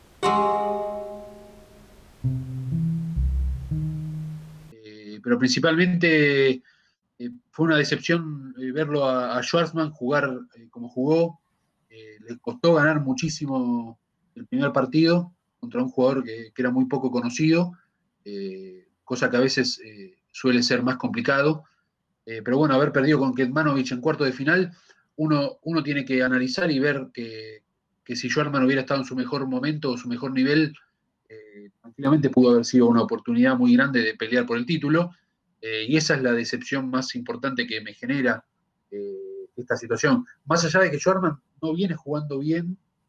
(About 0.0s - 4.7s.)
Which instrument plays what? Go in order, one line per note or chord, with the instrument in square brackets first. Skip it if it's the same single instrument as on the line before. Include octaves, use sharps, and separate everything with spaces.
[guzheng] G#3 F#4 F#5 [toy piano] G4 C6 E6
[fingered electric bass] C3
E3
C2
D#3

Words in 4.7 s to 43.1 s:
pero principalmente eh, fue una decepción eh, verlo a, Schwarzman jugar eh, como jugó. le costó ganar muchísimo el primer partido contra un jugador que, era muy poco conocido, cosa que a veces suele ser más complicado. pero bueno, haber perdido con Ketmanovic en cuarto de final, uno, uno tiene que analizar y ver que, que si Schwarzman hubiera estado en su mejor momento o su mejor nivel, tranquilamente pudo haber sido una oportunidad muy grande de pelear por el título eh, y esa es la decepción más importante que me genera eh, esta situación. Más allá de que Schwarman no viene jugando bien,